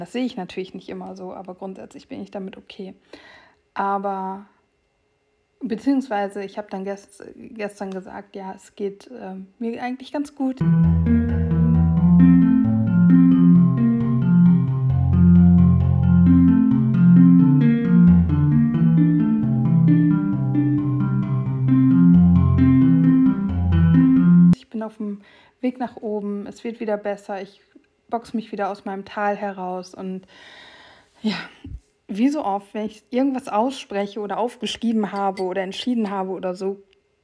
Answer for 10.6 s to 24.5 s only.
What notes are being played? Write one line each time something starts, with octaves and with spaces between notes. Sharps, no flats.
E3
E2
A#3
E2
E3
E2
F3
C4
A3
A2
F3
C4
F3
C3
A#3
C3
F3
C3
C3
F2
F3
F2
C3
F2
F3
C4
A3
C3
F3
C4
D3
A#3
F3
E2
D3
A#3
E3
D4
A3
C3
E3
D4
G3
C3
D4
C3
G3
C3
C3
C4
F3
F2
C3
C4
E3
C4
G3
F2
E3
C4
F3